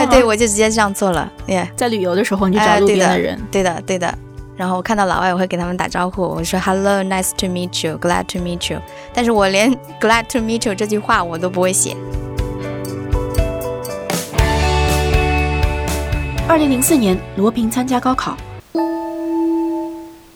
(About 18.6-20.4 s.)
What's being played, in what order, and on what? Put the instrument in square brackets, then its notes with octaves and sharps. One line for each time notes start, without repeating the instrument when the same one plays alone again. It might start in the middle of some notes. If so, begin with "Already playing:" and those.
[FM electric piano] E4 D#5 A5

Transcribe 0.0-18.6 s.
哎，对，我就直接这样做了。耶，在旅游的时候你就找路边的人。对的，对的。然后我看到老外，我会给他们打招呼，我说 Hello, nice to meet you, glad to meet you。但是我连 glad to meet you 这句话我都不会写。二零零四年，罗平参加高考。